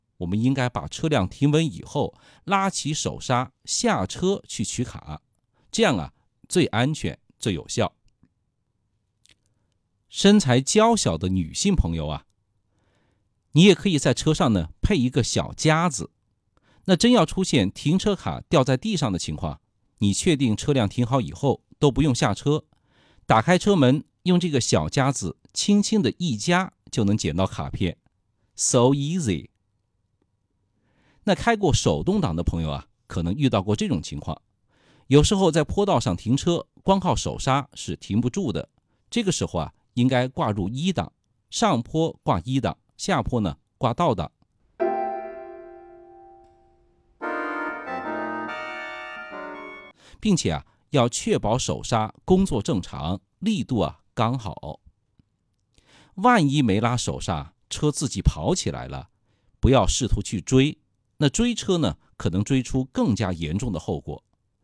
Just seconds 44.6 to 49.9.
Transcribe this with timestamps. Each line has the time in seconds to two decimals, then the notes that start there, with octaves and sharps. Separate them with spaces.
44.80 F4 G4 E5 G5
47.22 B3 D4 D#4 F4 A4 A#4
47.86 F#2 C4 E5 A5
48.04 A#2 A3 D#4
48.48 D#5 F#5 A5 D6 F6
49.31 F#3 G#3 D4
49.54 C#6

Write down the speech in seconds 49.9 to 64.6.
并且啊。要确保手刹工作正常，力度啊刚好。万一没拉手刹，车自己跑起来了，不要试图去追，那追车呢，可能追出更加严重的后果。